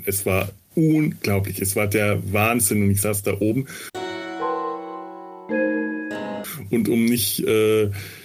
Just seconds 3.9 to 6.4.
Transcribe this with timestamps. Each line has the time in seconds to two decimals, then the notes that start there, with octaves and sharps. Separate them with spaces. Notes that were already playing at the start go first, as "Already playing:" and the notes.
3.95 F#3 E4 F#4
4.39 A#4 B4 G5 A5 C6
5.49 A3 D#4 A#4 C5 G#6 D#7
6.11 G2 C3 G#3